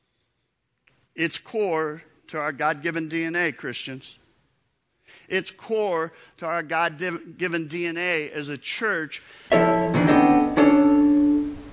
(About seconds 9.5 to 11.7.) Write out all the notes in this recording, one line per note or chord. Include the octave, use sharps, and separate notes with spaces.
F3 E4 A4 C#5 E5
A#2 D#3 E3 D4
B3 C#4 D4 A4 D#5 G5
C#4 D4 A4 C#5